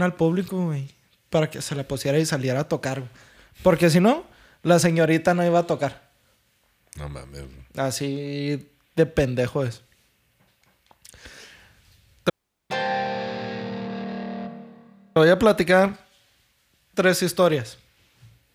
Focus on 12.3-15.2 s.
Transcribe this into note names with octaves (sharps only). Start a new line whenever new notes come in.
G3 A#3 C5 G5 A5